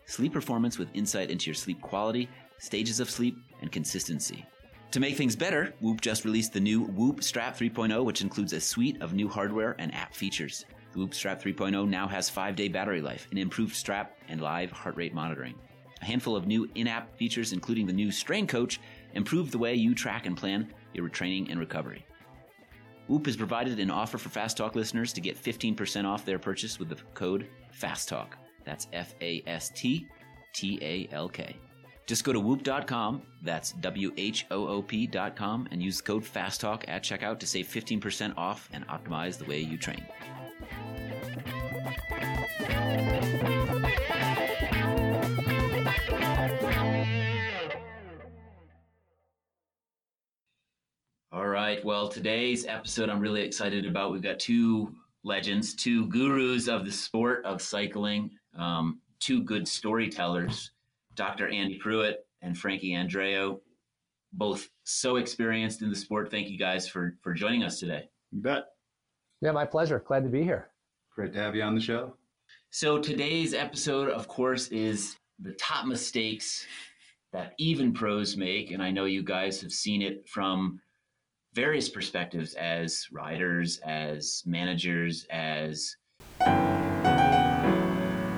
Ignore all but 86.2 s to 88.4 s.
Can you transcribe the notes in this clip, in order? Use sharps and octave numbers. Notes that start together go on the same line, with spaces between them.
F#5
G1 F#2 E3 G5
E1 E2 C#3 F#5
G5
F#5
A1 A2 F#3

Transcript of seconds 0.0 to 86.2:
sleep performance with insight into your sleep quality, stages of sleep, and consistency. To make things better, Whoop just released the new Whoop Strap 3.0, which includes a suite of new hardware and app features. The Whoop Strap 3.0 now has 5 day battery life, an improved strap, and live heart rate monitoring. A handful of new in app features, including the new Strain Coach, improve the way you track and plan your training and recovery. Whoop has provided an offer for Fast Talk listeners to get 15% off their purchase with the code FASTTALK. That's F A S T T A L K. Just go to whoop.com, that's W H O O P.com, and use code FASTTALK at checkout to save 15% off and optimize the way you train. All right. Well, today's episode I'm really excited about. We've got two legends, two gurus of the sport of cycling, um, two good storytellers, Dr. Andy Pruitt and Frankie Andreu, both so experienced in the sport. Thank you guys for for joining us today. You bet. Yeah, my pleasure. Glad to be here. Great to have you on the show. So today's episode, of course, is the top mistakes that even pros make, and I know you guys have seen it from various perspectives as riders, as managers, as